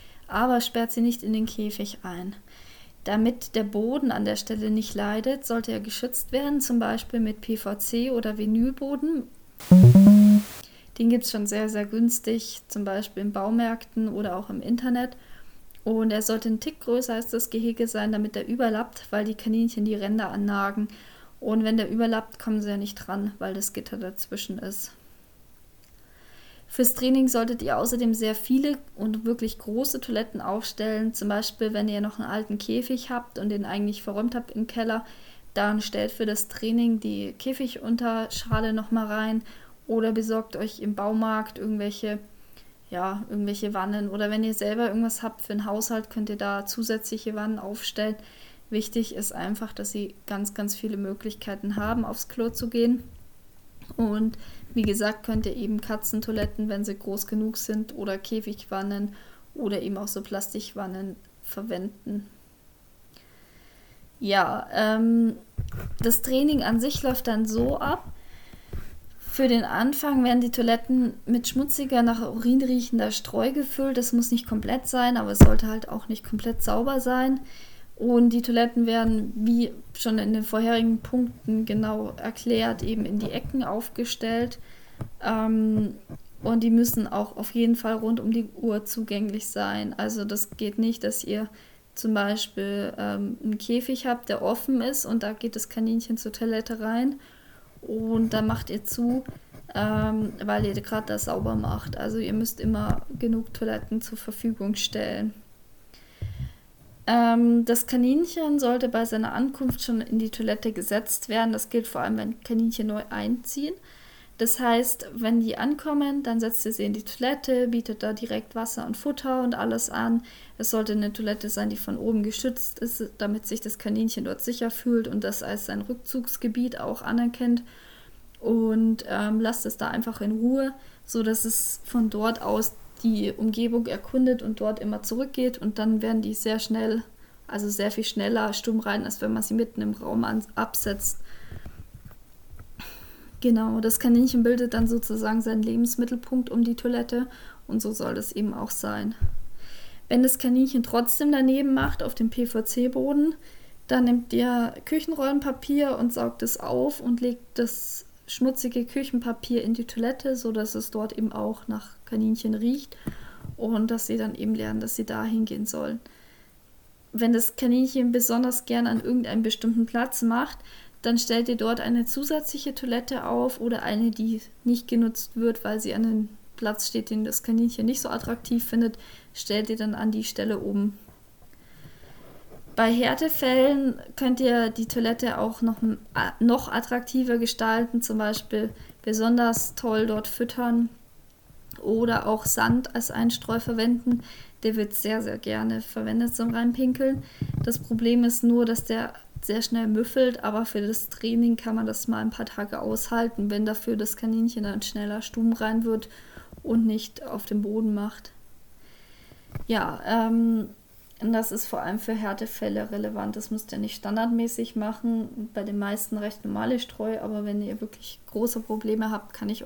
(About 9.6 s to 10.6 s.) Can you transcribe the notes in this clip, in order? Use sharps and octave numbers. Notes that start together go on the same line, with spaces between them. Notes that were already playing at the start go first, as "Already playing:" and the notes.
F#3
B2
G3
G#3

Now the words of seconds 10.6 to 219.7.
den gibt es schon sehr, sehr günstig, zum Beispiel in Baumärkten oder auch im Internet. Und er sollte ein Tick größer als das Gehege sein, damit er überlappt, weil die Kaninchen die Ränder annagen. Und wenn der überlappt, kommen sie ja nicht dran, weil das Gitter dazwischen ist. Fürs Training solltet ihr außerdem sehr viele und wirklich große Toiletten aufstellen. Zum Beispiel, wenn ihr noch einen alten Käfig habt und den eigentlich verräumt habt im Keller, dann stellt für das Training die Käfigunterschale nochmal rein oder besorgt euch im Baumarkt irgendwelche, ja, irgendwelche Wannen. Oder wenn ihr selber irgendwas habt für einen Haushalt, könnt ihr da zusätzliche Wannen aufstellen. Wichtig ist einfach, dass sie ganz, ganz viele Möglichkeiten haben, aufs Klo zu gehen. Und wie gesagt, könnt ihr eben Katzentoiletten, wenn sie groß genug sind, oder Käfigwannen oder eben auch so Plastikwannen verwenden. Ja, ähm, das Training an sich läuft dann so ab, für den Anfang werden die Toiletten mit schmutziger, nach Urin riechender Streu gefüllt. Das muss nicht komplett sein, aber es sollte halt auch nicht komplett sauber sein. Und die Toiletten werden, wie schon in den vorherigen Punkten genau erklärt, eben in die Ecken aufgestellt. Ähm, und die müssen auch auf jeden Fall rund um die Uhr zugänglich sein. Also das geht nicht, dass ihr zum Beispiel ähm, einen Käfig habt, der offen ist und da geht das Kaninchen zur Toilette rein und dann macht ihr zu, ähm, weil ihr gerade das sauber macht. Also ihr müsst immer genug Toiletten zur Verfügung stellen. Ähm, das Kaninchen sollte bei seiner Ankunft schon in die Toilette gesetzt werden. Das gilt vor allem, wenn Kaninchen neu einziehen. Das heißt, wenn die ankommen, dann setzt ihr sie in die Toilette, bietet da direkt Wasser und Futter und alles an. Es sollte eine Toilette sein, die von oben geschützt ist, damit sich das Kaninchen dort sicher fühlt und das als sein Rückzugsgebiet auch anerkennt. Und ähm, lasst es da einfach in Ruhe, sodass es von dort aus die Umgebung erkundet und dort immer zurückgeht. Und dann werden die sehr schnell, also sehr viel schneller stumm rein, als wenn man sie mitten im Raum absetzt. Genau, das Kaninchen bildet dann sozusagen seinen Lebensmittelpunkt um die Toilette und so soll das eben auch sein. Wenn das Kaninchen trotzdem daneben macht auf dem PVC-Boden, dann nimmt ihr Küchenrollenpapier und saugt es auf und legt das schmutzige Küchenpapier in die Toilette, sodass es dort eben auch nach Kaninchen riecht und dass sie dann eben lernen, dass sie da hingehen sollen. Wenn das Kaninchen besonders gern an irgendeinem bestimmten Platz macht, dann stellt ihr dort eine zusätzliche Toilette auf oder eine, die nicht genutzt wird, weil sie an einem Platz steht, den das Kaninchen nicht so attraktiv findet, stellt ihr dann an die Stelle oben. Bei Härtefällen könnt ihr die Toilette auch noch, noch attraktiver gestalten, zum Beispiel besonders toll dort füttern oder auch Sand als Einstreu verwenden. Der wird sehr, sehr gerne verwendet zum Reinpinkeln. Das Problem ist nur, dass der sehr schnell müffelt, aber für das Training kann man das mal ein paar Tage aushalten, wenn dafür das Kaninchen dann schneller stumm rein wird und nicht auf dem Boden macht. Ja, ähm, das ist vor allem für Härtefälle relevant. Das müsst ihr nicht standardmäßig machen. Bei den meisten recht normale Streu, aber wenn ihr wirklich große Probleme habt, kann ich